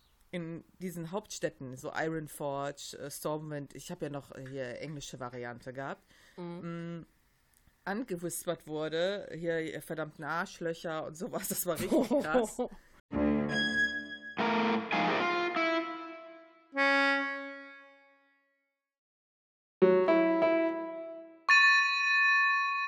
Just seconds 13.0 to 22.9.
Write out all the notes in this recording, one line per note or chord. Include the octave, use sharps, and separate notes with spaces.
D2
G#6
A2 A3 A#4 A#5
A2 F3 G#3 D#4 F5 G#5
E4 G4 G#4 A#4 C5 D5
F4
E4
C#4
F#3
E4
E4
C#6 A6 D#7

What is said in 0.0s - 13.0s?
in diesen Hauptstädten, so Ironforge, äh, Stormwind, ich habe ja noch hier englische Variante gehabt, mhm. mh, angewispert wurde, hier ihr verdammten Arschlöcher und sowas, das war richtig krass.